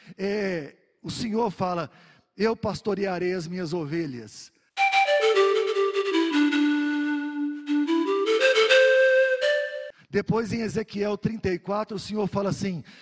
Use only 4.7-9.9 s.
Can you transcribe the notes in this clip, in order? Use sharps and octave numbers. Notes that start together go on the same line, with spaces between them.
G5
G5
D5
A4
G4
A4
A4
G4
G4
G4
E4
D4
D4
D4
E4
G4
A4
C5
A4
C5
D5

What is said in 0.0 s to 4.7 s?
é, o Senhor fala, Eu pastorearei as minhas ovelhas.